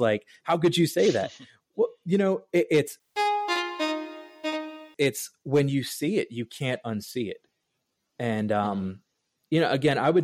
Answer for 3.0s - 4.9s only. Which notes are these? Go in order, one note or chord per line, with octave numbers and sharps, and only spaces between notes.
G#4
F4
D#4
D#4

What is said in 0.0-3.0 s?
like, how could you say that? well, you know, it, it's